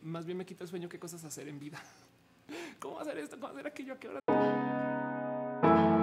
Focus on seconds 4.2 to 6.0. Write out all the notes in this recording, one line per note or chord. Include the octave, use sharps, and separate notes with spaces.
C#3 G#3 B3 D#4
F#2 E3 A3 E4